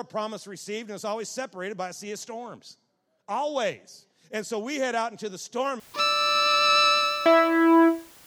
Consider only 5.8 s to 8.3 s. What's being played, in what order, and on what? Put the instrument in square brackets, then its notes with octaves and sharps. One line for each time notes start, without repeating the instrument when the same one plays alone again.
[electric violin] D5 E6
[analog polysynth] E4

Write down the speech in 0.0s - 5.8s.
promise received, and it's always separated by a sea of storms. Always. And so we head out into the storm